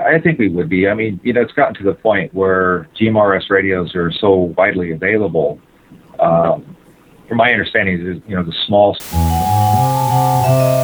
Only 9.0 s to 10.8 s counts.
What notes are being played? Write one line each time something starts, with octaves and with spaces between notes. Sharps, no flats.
E2 G#5
F#5
G#2 G#5
F#5
C3 G#5
A5
C3 F#5
C3 E5
D#5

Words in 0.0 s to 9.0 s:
I think we would be. I mean, you know, it's gotten to the point where GMRS radios are so widely available. Um, from my understanding, is you know the small